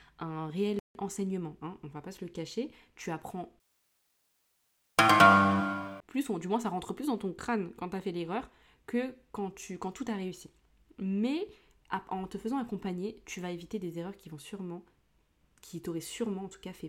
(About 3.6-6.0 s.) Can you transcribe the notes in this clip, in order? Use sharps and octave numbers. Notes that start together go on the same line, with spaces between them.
A2
G#2
G2